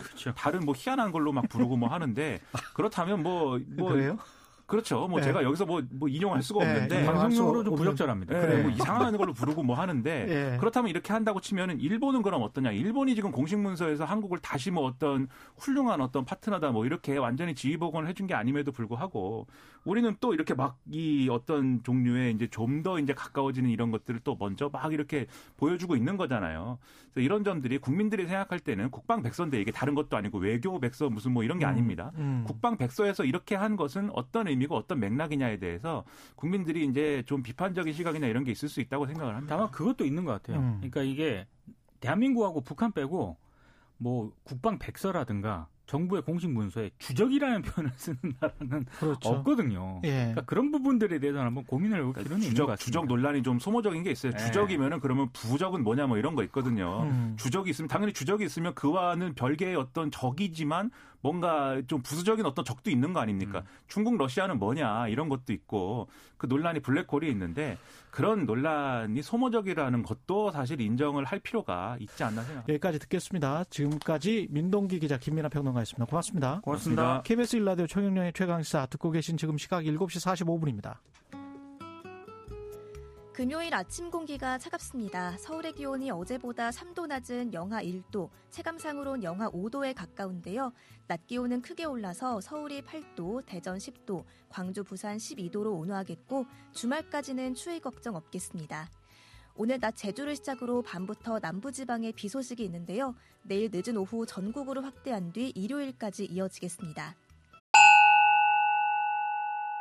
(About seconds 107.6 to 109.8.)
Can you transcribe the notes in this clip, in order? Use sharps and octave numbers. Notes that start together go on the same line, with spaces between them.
G#5 A5 F#6 E7 F7